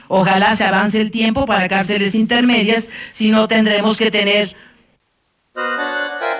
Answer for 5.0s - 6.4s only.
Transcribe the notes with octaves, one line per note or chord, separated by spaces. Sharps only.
B3 F#4 C5 D#5 F6 F#6
D4 C#5 F#5 A5 F#6
F4 A#4 C5 E5 G5 G#5